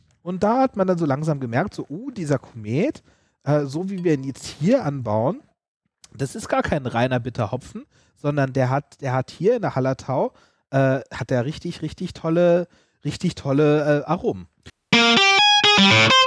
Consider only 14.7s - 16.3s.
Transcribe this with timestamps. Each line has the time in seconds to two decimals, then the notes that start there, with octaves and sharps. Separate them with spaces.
14.93 A#3
15.17 G4
15.39 G#5
15.65 G#4
15.79 G3
15.91 A2
16.11 C5